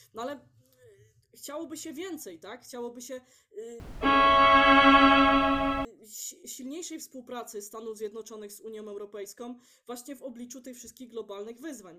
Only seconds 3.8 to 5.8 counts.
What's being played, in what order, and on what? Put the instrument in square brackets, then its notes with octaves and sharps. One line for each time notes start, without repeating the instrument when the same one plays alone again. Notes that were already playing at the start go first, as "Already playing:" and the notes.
[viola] C#4 E5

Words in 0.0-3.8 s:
No ale e, chciałoby się więcej, tak? Chciałoby się